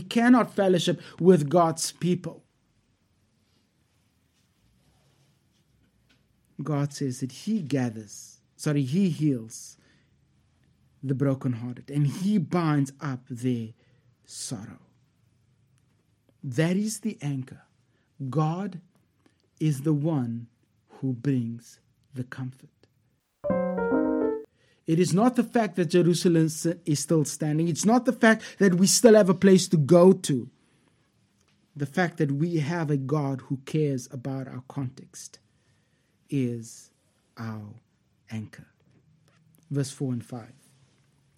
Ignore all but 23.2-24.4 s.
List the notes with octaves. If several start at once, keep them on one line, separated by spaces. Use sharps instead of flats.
D5
F#3 C5
A#4
C4 D#4
A#4
A4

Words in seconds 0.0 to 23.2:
cannot fellowship with God's people. God says that He gathers, sorry, He heals the brokenhearted and He binds up their sorrow. That is the anchor. God is the one who brings the comfort.